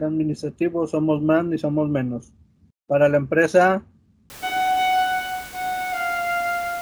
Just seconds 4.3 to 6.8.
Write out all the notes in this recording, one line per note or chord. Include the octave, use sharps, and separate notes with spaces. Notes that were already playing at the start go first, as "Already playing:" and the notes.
F#5
F#5
F5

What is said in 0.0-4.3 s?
administrativos somos más ni somos menos. Para la empresa